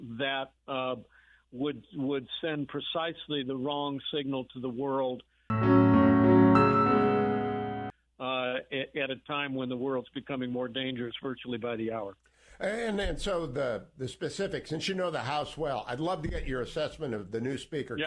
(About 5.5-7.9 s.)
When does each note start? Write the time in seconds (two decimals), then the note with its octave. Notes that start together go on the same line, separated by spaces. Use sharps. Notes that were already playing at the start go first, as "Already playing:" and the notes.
Already playing: A2 E6
5.61 F#3 C#4
5.93 A2
6.24 F#3
6.29 C#4
6.55 C#3 E6
6.86 G#3 B3